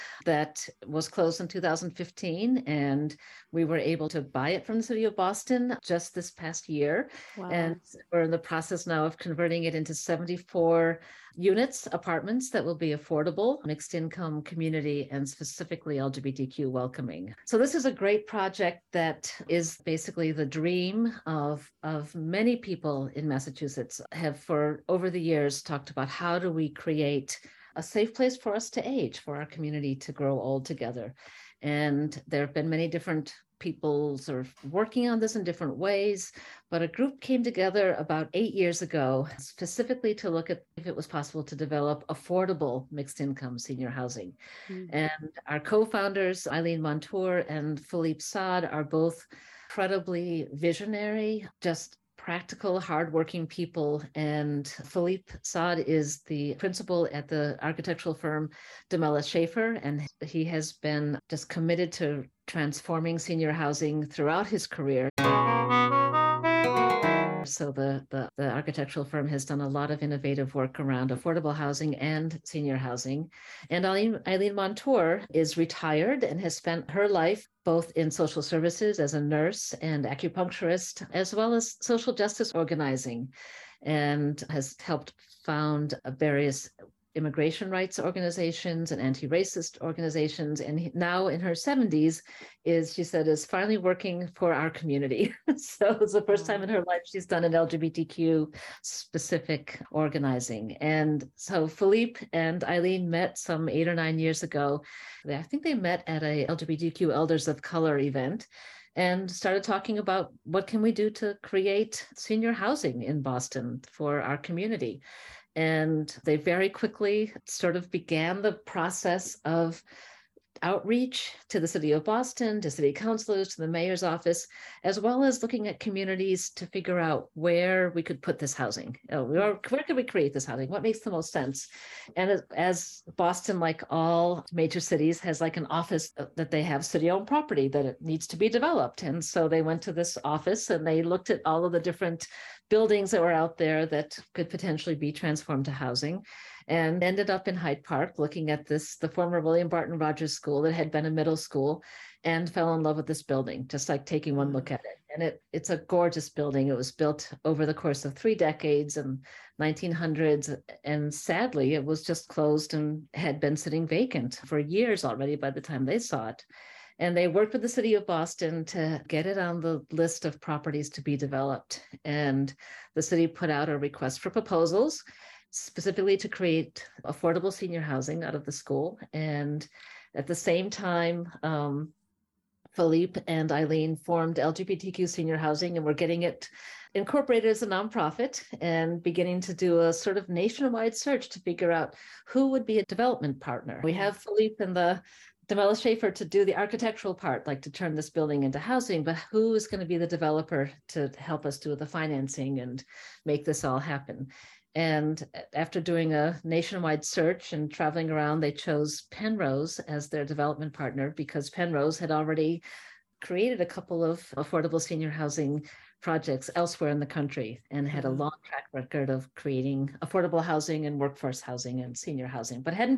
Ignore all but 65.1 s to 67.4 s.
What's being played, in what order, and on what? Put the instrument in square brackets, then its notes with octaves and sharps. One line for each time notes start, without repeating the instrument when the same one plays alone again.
[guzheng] C#3
[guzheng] B2 [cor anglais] G#3
[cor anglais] A#3
B3
C#4
D#4
E4
[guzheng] B3
[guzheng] A#3 [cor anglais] F#4
[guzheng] G#3
[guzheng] D#3 F#3 [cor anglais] E4